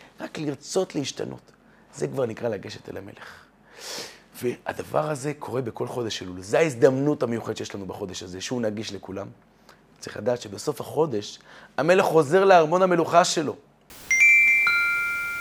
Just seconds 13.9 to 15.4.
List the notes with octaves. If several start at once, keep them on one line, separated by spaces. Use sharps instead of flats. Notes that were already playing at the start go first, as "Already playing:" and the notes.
C7
D7
C7
C7
F6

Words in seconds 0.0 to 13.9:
רק לרצות להשתנות. זה כבר נקרא לגשת אל המלך. והדבר הזה קורה בכל חודש אלול. זו ההזדמנות המיוחדת שיש לנו בחודש הזה, שהוא נגיש לכולם. צריך לדעת שבסוף החודש, המלך חוזר לארמון המלוכה שלו.